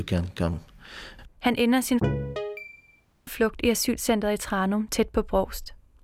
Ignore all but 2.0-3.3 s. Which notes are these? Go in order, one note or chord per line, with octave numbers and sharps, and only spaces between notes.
C#2 A2 C#3 B4
G#4 D#5
D7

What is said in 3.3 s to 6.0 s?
flugt i asylcentret i Tranum, tæt på Brost.